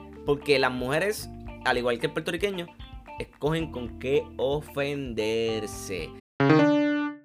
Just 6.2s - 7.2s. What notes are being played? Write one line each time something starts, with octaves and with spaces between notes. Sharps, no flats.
C#3
D#3
D4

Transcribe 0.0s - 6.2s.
Porque las mujeres, al igual que el puertorriqueño, escogen con qué ofenderse.